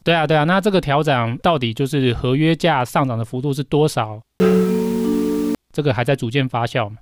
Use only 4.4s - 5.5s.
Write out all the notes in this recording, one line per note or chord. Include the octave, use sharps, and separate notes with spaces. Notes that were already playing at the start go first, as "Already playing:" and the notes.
Already playing: F#3 A4
A#3
D4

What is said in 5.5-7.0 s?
这个还在逐渐发酵嘛？